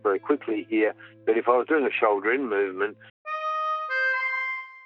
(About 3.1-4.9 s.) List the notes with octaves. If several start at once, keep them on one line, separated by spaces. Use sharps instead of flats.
D#5
C5
C6